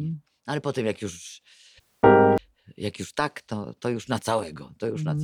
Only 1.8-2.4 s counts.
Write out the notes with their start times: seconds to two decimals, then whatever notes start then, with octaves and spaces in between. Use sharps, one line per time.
2.03 G#2 G3 C4 G4 A#4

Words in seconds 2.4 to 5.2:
jak już tak, to, to już na całego, to już na Mhm.